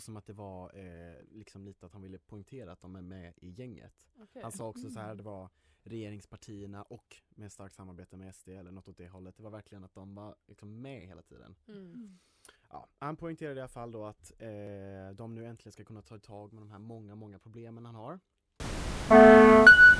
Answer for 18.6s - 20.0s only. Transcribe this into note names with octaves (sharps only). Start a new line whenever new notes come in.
A3 B3
F#6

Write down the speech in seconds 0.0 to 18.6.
som att det var eh, liksom lite att han ville poängtera att de är med i gänget. okej. Han sa också så här, Mm. det var regeringspartierna och med starkt samarbete med SD eller något åt det hållet. Det var verkligen att de var liksom med hela tiden. Mm. Ja, han poängterade i alla fall då att eh, de nu äntligen ska kunna ta tag med de här många, många problemen han har.